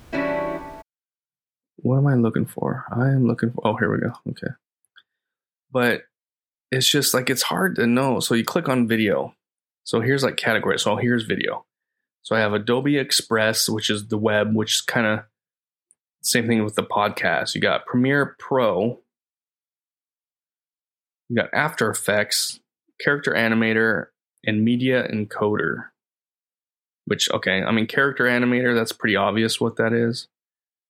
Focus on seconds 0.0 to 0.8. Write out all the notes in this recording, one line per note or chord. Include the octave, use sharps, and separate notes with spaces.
E3 G3 C#4 D4 E4 F#4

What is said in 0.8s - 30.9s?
What am I looking for? I am looking for. Oh, here we go. Okay, but it's just like it's hard to know. So you click on video. So here's like category. So here's video, So I have Adobe Express, which is the web, which is kind of same thing with the podcast. You got Premiere Pro, you got After Effects, Character Animator, and Media Encoder. Which, okay, I mean, Character Animator, that's pretty obvious what that is.